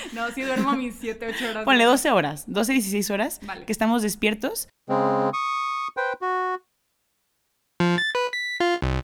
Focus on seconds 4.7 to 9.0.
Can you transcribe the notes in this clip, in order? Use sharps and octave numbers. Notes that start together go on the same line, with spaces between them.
C#3 G#3 C4
C#6 D#6
B4 C5 G5
F#4
F3
A6
B4
B6
F4
C2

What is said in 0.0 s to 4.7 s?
no sí duermo mis 7, 8 horas. Ponle 12 horas, 12, 16 horas que estamos despiertos.